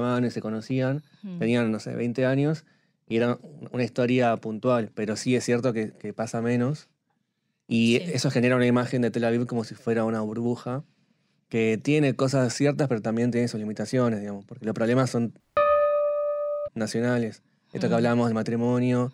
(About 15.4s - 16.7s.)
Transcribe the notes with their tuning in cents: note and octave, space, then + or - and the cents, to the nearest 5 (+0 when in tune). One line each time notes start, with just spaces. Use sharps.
D5 +0 D#6 +0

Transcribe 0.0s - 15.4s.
mano y se conocían, Mm. tenían, no sé, 20 años, y era una historia puntual, pero sí es cierto que, que pasa menos. Y Sí. eso genera una imagen de Tel Aviv como si fuera una burbuja que tiene cosas ciertas, pero también tiene sus limitaciones, digamos, porque los problemas son